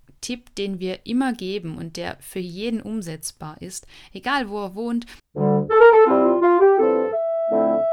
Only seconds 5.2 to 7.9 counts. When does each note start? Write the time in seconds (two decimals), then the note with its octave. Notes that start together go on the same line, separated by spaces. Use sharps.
5.34 D2 D3 G3
5.70 A4
5.81 A#4
5.92 A4
6.06 C3 G3 C4 E4 F4
6.24 F4
6.42 F4
6.60 G4
6.78 G2 F3 C4 E4 A4
7.14 E5
7.50 F2 D3 A3 C4 E4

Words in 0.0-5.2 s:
Tipp, den wir immer geben und der für jeden umsetzbar ist, egal wo er wohnt